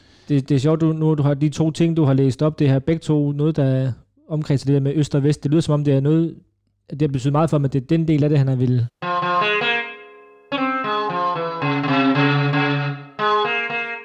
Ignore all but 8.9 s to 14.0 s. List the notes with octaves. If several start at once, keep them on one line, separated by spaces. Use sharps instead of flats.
F3
F3
G#3
A#3
C#4
C4
G#3
F3
E3
C#3
C#3
C3
C#3
C#3
G#3
A#3
A#3